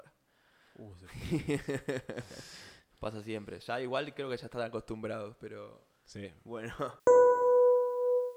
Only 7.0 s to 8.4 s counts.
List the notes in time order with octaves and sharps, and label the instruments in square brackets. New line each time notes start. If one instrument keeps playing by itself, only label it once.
[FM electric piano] B4